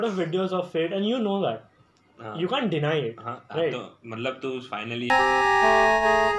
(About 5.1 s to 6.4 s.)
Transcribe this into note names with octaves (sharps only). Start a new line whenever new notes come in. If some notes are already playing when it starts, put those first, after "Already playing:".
Already playing: C4 G#5 A#5
G4
A3
G#4